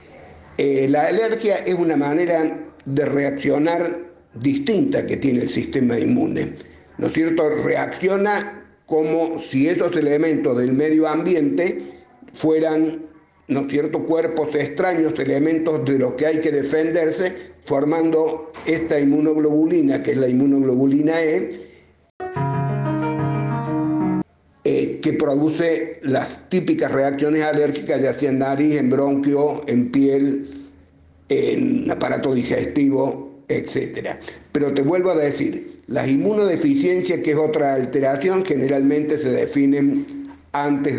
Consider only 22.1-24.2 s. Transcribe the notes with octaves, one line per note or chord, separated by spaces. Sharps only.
F#4
C#3
C#3
G#3
D#4
A#4
C#3
G#3
A#3
D#3
D#3
F#3